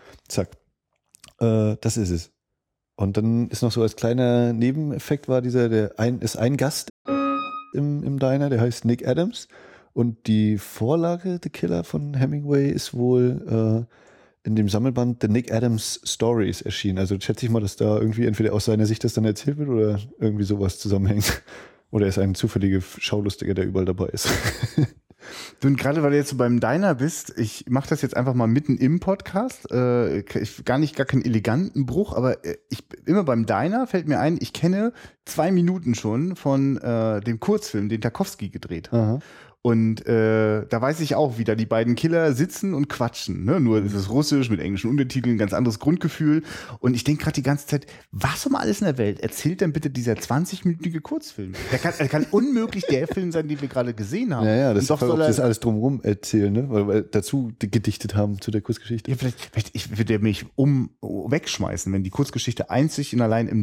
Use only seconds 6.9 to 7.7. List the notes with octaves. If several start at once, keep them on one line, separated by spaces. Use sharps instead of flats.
C#4 D#6